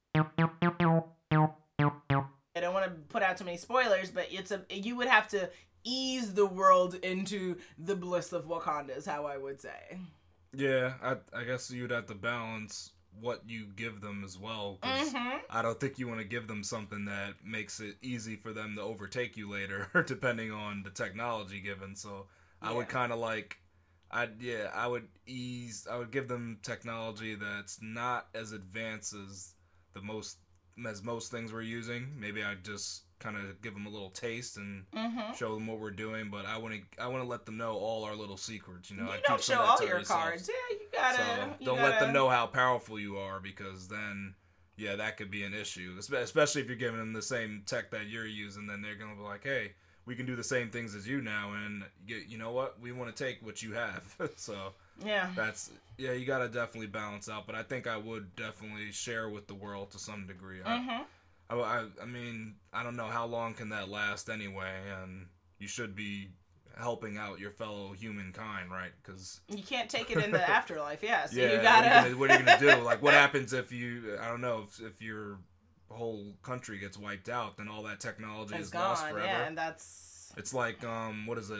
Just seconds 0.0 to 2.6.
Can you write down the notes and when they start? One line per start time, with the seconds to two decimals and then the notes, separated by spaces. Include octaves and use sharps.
0.15 D#3
0.38 E3
0.62 F3
0.80 F3
0.85 E3
1.31 D#3
1.79 D3
2.10 C#3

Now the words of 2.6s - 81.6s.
I don't want to put out too many spoilers, but it's a you would have to ease the world into the bliss of Wakanda is how I would say. Yeah, I, I guess you'd have to balance what you give them as well. 'cause Mhm. I don't think you want to give them something that makes it easy for them to overtake you later, depending on the technology given. So I would kind of like, I yeah, I would ease. I would give them technology that's not as advanced as the most as most things we're using. Maybe I'd just kind of give them a little taste and Mhm. show them what we're doing. But I want to I want to let them know all our little secrets. You know, You I don't show all your cards. Yeah, you gotta. So don't let gotta- them know how powerful you are because then, yeah, that could be an issue. Especially if you're giving them the same tech that you're using, then they're gonna be like, "Hey, we can do the same things as you now," and you, you know what? We want to take what you have. so Yeah. that's yeah, you gotta definitely balance out. But I think I would definitely share with the world to some degree. I, hmm I, I, I mean, I don't know how long can that last anyway, and you should be helping out your fellow humankind, right? Because You can't take it in the afterlife. Yeah. So yeah, you what, gotta. are you gonna, what are you gonna do? Like, what happens if you? I don't know if, if your whole country gets wiped out, then all that technology it's is lost forever. Yeah, and that's. It's like um, what is it?